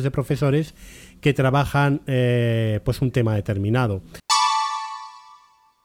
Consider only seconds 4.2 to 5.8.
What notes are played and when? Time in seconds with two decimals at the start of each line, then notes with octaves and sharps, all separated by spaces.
4.30 A5 B5 C#6 D6